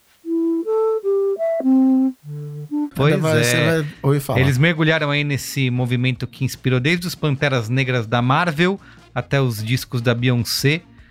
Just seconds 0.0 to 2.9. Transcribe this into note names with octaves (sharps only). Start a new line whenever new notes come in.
E4
A4
G4
E5
C4
D3
D4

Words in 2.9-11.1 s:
Pois Ainda vai- é. Você vai ouvir falar. Eles mergulharam aí nesse movimento que inspirou desde os Panteras Negras da Marvel até os discos da Beyoncé.